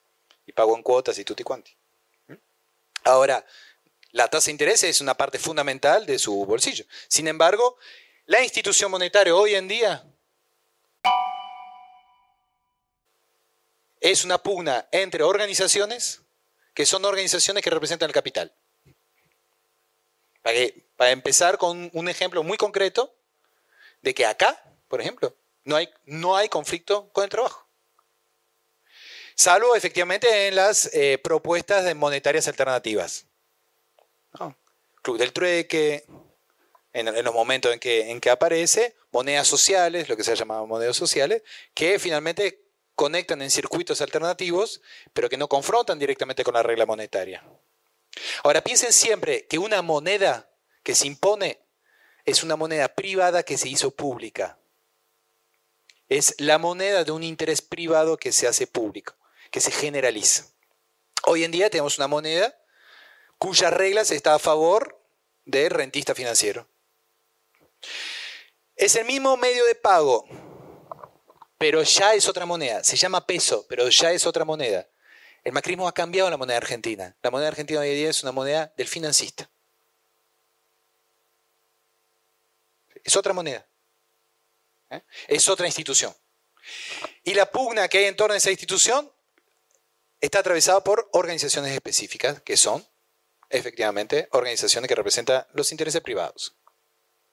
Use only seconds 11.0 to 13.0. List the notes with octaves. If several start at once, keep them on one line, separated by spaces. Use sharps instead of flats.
F#5 G5 A#5 B5 D6